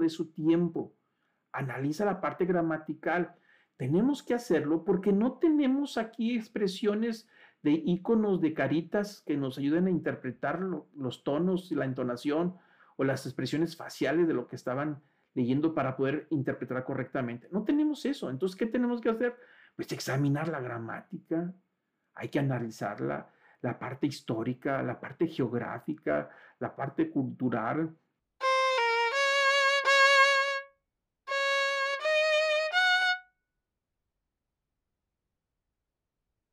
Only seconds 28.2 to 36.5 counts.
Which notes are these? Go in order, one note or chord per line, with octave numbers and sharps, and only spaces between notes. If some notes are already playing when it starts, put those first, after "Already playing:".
C5
A#4
C#5
C#5
C#5
D#5
F#5